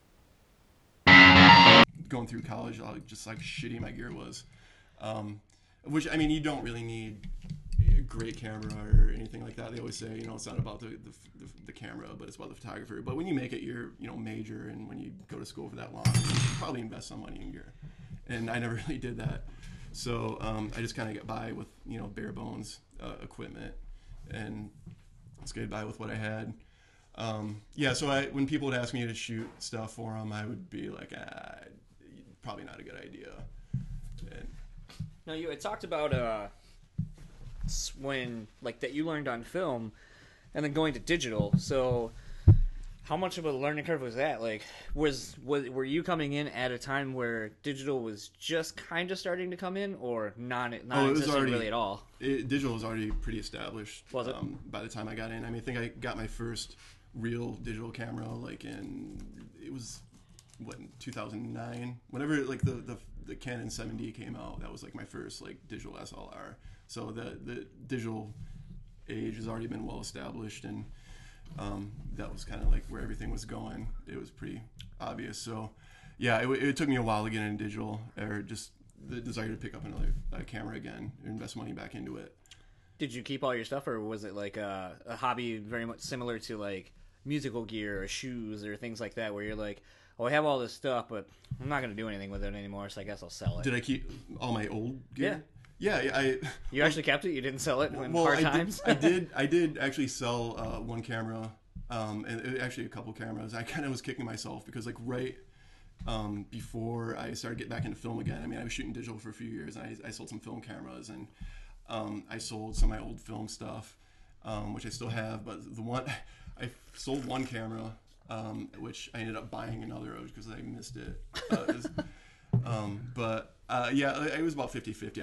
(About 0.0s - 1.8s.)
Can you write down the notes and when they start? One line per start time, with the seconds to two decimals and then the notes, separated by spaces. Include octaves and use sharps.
1.07 F#2
1.36 F#2
1.49 F2 A#5
1.66 A#2 C#4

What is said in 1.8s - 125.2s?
going through college, how just like shitty my gear was. Um, which I mean, you don't really need a great camera or anything like that. They always say, you know, it's not about the, the, the, the camera, but it's about the photographer. But when you make it your, you know, major and when you go to school for that long, you probably invest some money in gear. And I never really did that. So um, I just kind of get by with, you know, bare bones uh, equipment and get by with what I had. Um, yeah, so I, when people would ask me to shoot stuff for them, I would be like, ah, probably not a good idea. And Now you had talked about uh, when like that you learned on film, and then going to digital. So, how much of a learning curve was that? Like, was was were you coming in at a time where digital was just kind of starting to come in, or not not Oh, it was already- really at all? it, digital was already pretty established. Was it? Um, by the time I got in, I mean, I think I got my first real digital camera like in it was what 2009. Whenever like the the the Canon 7D came out, that was like my first like digital SLR. So the the digital age has already been well established and. Um, that was kind of like where everything was going. It was pretty obvious. So, yeah, it, it took me a while to get into digital, or just the desire to pick up another uh, camera again, and invest money back into it. Did you keep all your stuff, or was it like a, a hobby very much similar to like musical gear or shoes or things like that, where you're like, oh, I have all this stuff, but I'm not going to do anything with it anymore, so I guess I'll sell it. Did I keep all my old gear? Yeah. I you actually kept it? You didn't sell it in well, hard I times? did, I did. I did actually sell uh, one camera, um, and uh, actually a couple cameras. I kind of was kicking myself because like right um, before I started getting back into film again. I mean, I was shooting digital for a few years, and I, I sold some film cameras, and um, I sold some of my old film stuff, um, which I still have. But the one I sold one camera, um, which I ended up buying another of because I missed it. Uh, it was- um, but uh, yeah, it was about 50-50.